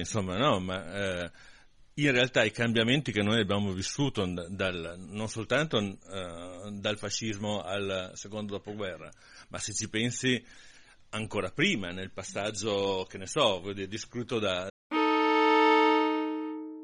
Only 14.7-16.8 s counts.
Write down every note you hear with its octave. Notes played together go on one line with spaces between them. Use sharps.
D#4 A4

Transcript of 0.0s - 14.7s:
insomma, no? Ma eh, in realtà i cambiamenti che noi abbiamo vissuto dal, non soltanto eh, dal fascismo al secondo dopoguerra, ma se ci pensi ancora prima, nel passaggio, che ne so, descritto da,